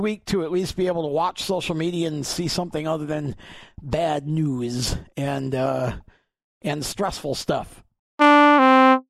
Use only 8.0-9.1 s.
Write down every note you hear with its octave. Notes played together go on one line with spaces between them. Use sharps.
D4
C4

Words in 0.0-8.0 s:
week to at least be able to watch social media and see something other than bad news. And uh, and stressful stuff.